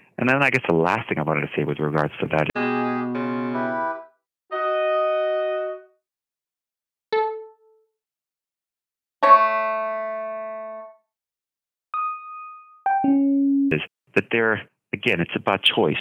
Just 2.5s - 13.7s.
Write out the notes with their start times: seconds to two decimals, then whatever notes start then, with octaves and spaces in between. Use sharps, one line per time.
2.56 B2 G#3 G4 G#4
3.15 C#3 F4
3.54 E4 G4 B4
4.53 F#4 D#5
7.13 A4
9.23 A3 C#5
11.94 D#6
12.86 G5
13.04 C#4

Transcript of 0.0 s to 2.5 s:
And then I guess the last thing I wanted to say with regards to that